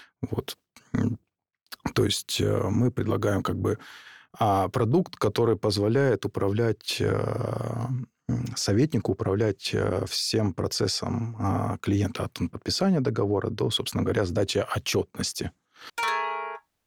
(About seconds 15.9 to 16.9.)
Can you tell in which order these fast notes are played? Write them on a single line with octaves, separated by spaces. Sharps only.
A#4 A3 G#4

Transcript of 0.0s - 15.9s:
Вот. То есть э, мы предлагаем как бы а, продукт, который позволяет управлять э, советнику управлять э, всем процессом а, клиента от подписания договора до, собственно говоря, сдачи отчетности